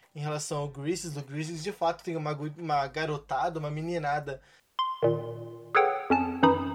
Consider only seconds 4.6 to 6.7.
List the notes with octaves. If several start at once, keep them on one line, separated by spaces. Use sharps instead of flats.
C6
A#2 D#3
G#4 A4 B4 C#5 F#5 G5
F2 C#4 A5
F#2 E3 D#4 B5 D#6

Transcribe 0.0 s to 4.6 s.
em relação ao Grizzlies. O Grizzlies de fato tem uma, uma garotada, uma meninada